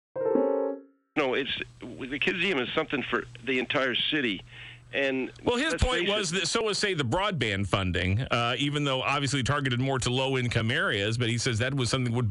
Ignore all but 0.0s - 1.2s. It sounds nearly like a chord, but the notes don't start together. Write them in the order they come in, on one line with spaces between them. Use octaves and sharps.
C5 A#4 A4 G4 C#4